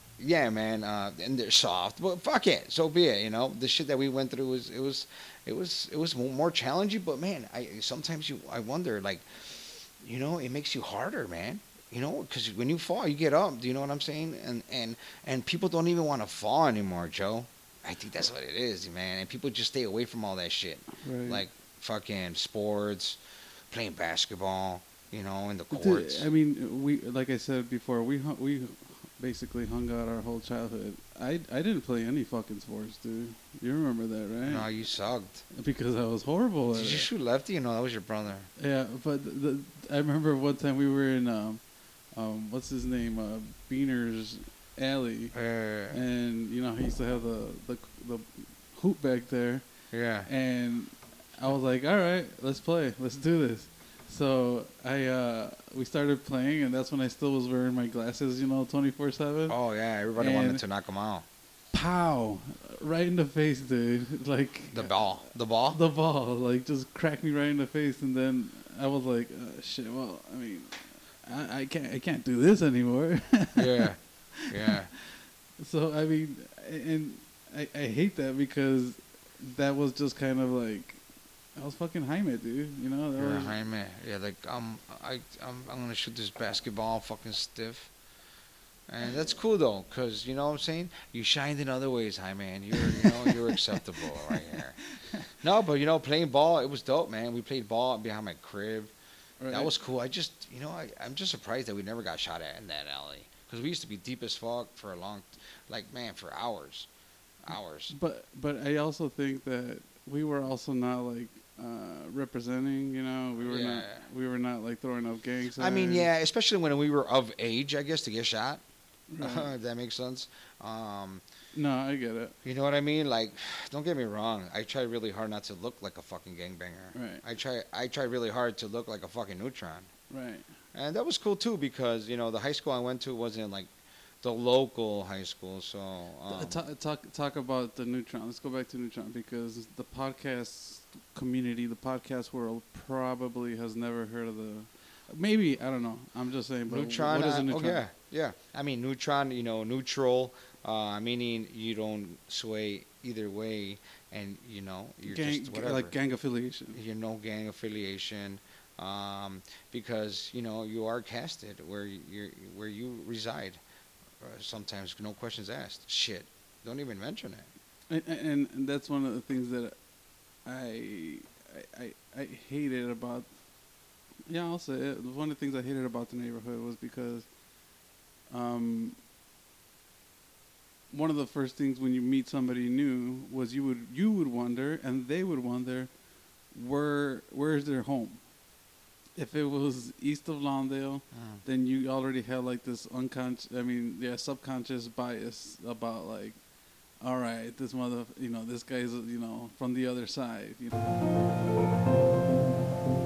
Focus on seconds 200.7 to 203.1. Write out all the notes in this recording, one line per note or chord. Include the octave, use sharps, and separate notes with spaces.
A#2 F4
F3
F3 D#4
A#2
A#2 F4
F3 A4
F3 A#4
A#2
C3 C5
F3
F3 C5
C3
C3
F3
F3
C3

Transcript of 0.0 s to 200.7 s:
yeah, man, uh, and they're soft, but fuck it, so be it. You know, the shit that we went through was, it was, it was, it was more challenging. But man, I sometimes you, I wonder, like, you know, it makes you harder, man. You know because when you fall you get up do you know what i'm saying? And and and people don't even want to fall anymore joe. I think that's what it is man. And people just stay away from all that shit. Right. like fucking sports playing basketball you know in the courts. I mean, we like I said before, we we basically hung out our whole childhood. I I didn't play any fucking sports, dude. You remember that, right? no you sucked. Because I was horrible at did you it. shoot lefty? No that was your brother. Yeah, but the, the, I remember one time we were in um, um what's his name? Uh, Beaner's alley, uh, and you know he used to have the the the hoop back there, yeah. And I was like, all right, let's play, let's do this. So I uh, we started playing, and that's when I still was wearing my glasses, you know, twenty four seven. oh yeah everybody wanted to knock him out Pow! Right in the face, dude. Like the ball the ball the ball, like just cracked me right in the face, and then I was like, uh, shit. Well, I mean, I, I can't I can't do this anymore. yeah yeah so I mean, and I I hate that because that was just kind of like I was fucking Jaime, dude. You know. that You're was- Jaime. Yeah, like um, I I'm I'm gonna shoot this basketball fucking stiff. And that's cool though, cause you know what I'm saying. You shined in other ways, Jaime, and you're you know you're acceptable right here. No, but you know playing ball, it was dope, man. We played ball behind my crib. Right. That was cool. I just, you know, I, I'm just surprised that we never got shot at in that alley. Because we used to be deep as fuck for a long, like, man, for hours. Hours. But but I also think that we were also not like uh, representing. You know, we were not we were not like throwing up gang signs. I mean, yeah, especially when we were of age, I guess, to get shot. Right. if that makes sense. Um, no, I get it. you know what I mean? Like, don't get me wrong. I try really hard not to look like a fucking gangbanger. Right. I try, I try really hard to look like a fucking neutron. Right. And that was cool too because you know the high school I went to wasn't like the local high school, so um, talk, talk talk about the neutron. Let's go back to neutron because the podcast community, the podcast world, probably has never heard of the. Maybe I don't know. I'm just saying. But neutron. What is a uh, neutron? Oh yeah, yeah. I mean neutron. You know, neutral, uh, meaning you don't sway either way, and you know you're gang, just whatever. like gang affiliation. you no gang affiliation, um, because you know you are casted where you where you reside. Uh, sometimes no questions asked. Shit, don't even mention it. And, and, and that's one of the things that I, I I I hated about. Yeah, I'll say it. One of the things I hated about the neighborhood was because, um, one of the first things when you meet somebody new was you would you would wonder and they would wonder, where where is their home? If it was east of Lawndale, then you already had like this unconscious i mean yeah subconscious bias about like all right this mother you know this guy's you know from the other side you